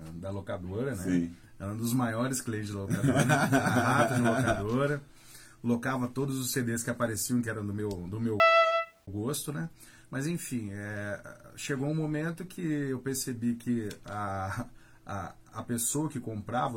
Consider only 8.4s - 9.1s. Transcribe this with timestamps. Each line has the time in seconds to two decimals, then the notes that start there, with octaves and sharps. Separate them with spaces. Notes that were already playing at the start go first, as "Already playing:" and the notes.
Already playing: E5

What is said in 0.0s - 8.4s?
da locadora, né? Sim. Era um dos maiores clientes da locadora, era rato de locadora. Locava todos os CDs que apareciam, que eram do meu, do meu